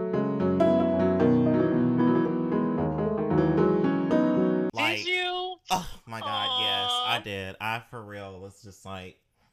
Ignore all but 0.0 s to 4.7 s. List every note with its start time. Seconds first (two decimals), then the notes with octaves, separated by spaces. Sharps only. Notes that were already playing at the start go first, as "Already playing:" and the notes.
Already playing: F#3 A3
0.13 C#3 G#3
0.39 F#2 F#3
0.60 E4
0.66 B3
0.80 E4
0.93 F#2
1.00 F#3
1.20 B2 D#3
1.46 D#4
1.54 F#3
1.59 E3
1.72 B2
1.98 E3 B3
2.07 F#3
2.15 E3
2.25 E3 B3
2.52 G#3 B3
2.78 D#2 G#3
2.98 G#3
3.05 A3
3.18 D#3
3.30 D#2 F#3
3.38 E3
3.57 F#3 G#3
3.84 G#3 C#4
4.10 B3 D#4
4.37 F#3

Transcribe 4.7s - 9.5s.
Like, did you? Oh my god, Aww. yes, I did. I for real was just like